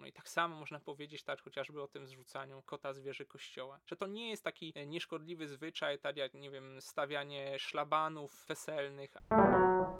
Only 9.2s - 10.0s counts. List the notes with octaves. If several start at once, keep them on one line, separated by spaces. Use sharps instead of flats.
A3
G3
B3
F#3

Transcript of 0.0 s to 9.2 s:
No i tak samo można powiedzieć tak chociażby o tym zrzucaniu kota zwierzy kościoła. Że to nie jest taki e, nieszkodliwy zwyczaj, tak jak, nie wiem, stawianie szlabanów weselnych